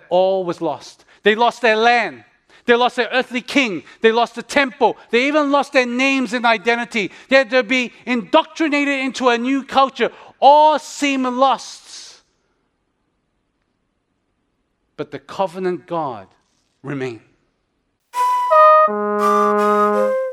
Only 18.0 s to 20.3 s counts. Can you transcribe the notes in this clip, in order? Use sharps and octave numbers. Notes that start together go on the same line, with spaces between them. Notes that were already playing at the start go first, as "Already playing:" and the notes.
B5
D#5
G#3
D6
D#6
C5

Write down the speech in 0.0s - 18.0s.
all was lost. They lost their land. They lost their earthly king. They lost the temple. They even lost their names and identity. They had to be indoctrinated into a new culture. All seemed lost. But the covenant God remained.